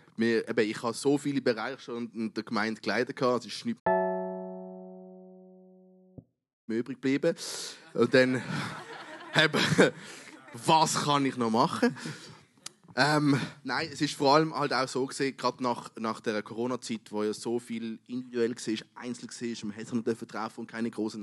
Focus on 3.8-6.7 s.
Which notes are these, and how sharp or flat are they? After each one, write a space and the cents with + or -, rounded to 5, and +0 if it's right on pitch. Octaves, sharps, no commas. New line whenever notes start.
F#3 +0 E5 +0 A5 -20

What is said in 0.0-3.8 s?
wir, eben, ich habe so viele Bereiche schon in der Gemeinde geleitet, es ist nichts